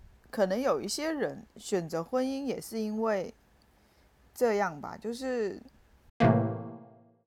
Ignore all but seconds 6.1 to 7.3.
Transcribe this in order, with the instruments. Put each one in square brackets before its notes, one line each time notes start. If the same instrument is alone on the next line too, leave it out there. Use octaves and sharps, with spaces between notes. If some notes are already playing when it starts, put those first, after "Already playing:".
[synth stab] A2 C3 E3 A3 A#3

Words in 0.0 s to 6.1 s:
可能有一些人选择婚姻也是因为这样吧，就是